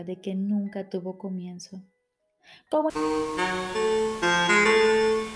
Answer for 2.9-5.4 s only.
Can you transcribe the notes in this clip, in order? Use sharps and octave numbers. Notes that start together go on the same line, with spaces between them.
D#3
F#3
A3
F3
G#3
A3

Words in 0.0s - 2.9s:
de que nunca tuvo comienzo. ¿Cómo